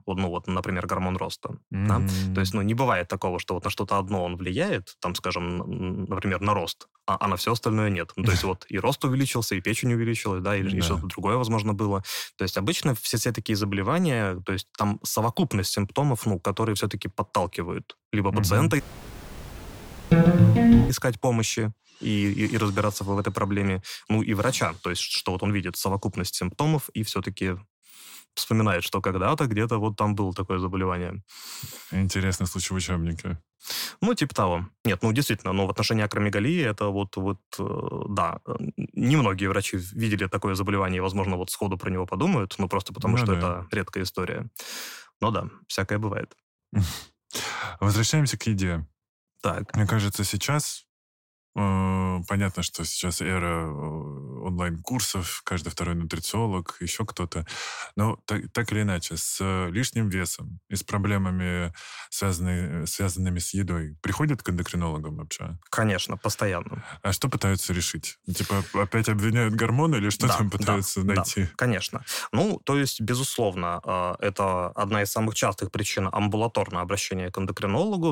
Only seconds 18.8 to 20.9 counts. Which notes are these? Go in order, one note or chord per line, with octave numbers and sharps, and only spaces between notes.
E3
F3
A2
A#3
D#1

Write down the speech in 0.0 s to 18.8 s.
Вот, ну вот, например, гормон роста. Mm-hmm. Да? То есть, ну, не бывает такого, что вот на что-то одно он влияет, там, скажем, например, на рост, а, а на все остальное нет. Ну, то есть вот и рост увеличился, и печень увеличилась, да, и, да. и что-то другое, возможно, было. То есть обычно все, все такие заболевания, то есть там совокупность симптомов, ну, которые все-таки подталкивают либо пациента угу.